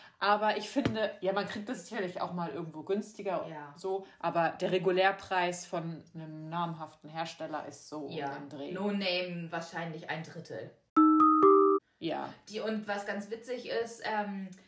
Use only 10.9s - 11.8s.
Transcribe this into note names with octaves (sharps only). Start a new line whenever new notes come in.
D#4 E6
D#6
G4 D6